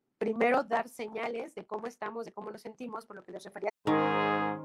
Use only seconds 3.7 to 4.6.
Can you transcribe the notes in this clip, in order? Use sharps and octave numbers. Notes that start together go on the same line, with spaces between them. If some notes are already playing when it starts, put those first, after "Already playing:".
G#2 D#3 C#4 G#4 A#4 C5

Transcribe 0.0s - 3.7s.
primero dar señales de cómo estamos, de cómo nos sentimos, por lo que les refería